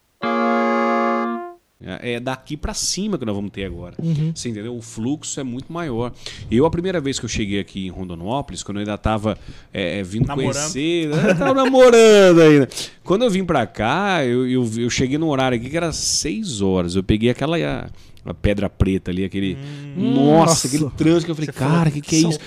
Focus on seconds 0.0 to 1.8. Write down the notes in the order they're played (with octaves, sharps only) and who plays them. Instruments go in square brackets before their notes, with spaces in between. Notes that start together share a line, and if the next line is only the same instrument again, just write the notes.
[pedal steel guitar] A#3 [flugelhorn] F4 [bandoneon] G#4 [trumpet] C#5